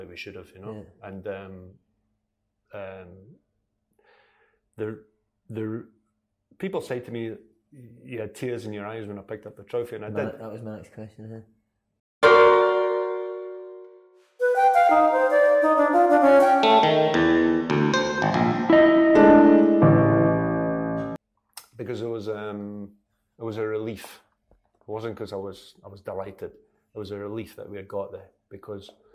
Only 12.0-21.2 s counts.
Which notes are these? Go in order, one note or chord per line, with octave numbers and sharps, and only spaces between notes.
F#4 A#4 C5 D5
B4
G5
F5
D#4
C5
D5
D#4
D4
F4
D4
C#4
G5
A3
D#3
E2
D2
C5
G#1
A#1
E4 D#5
G#3 A3 D4
A1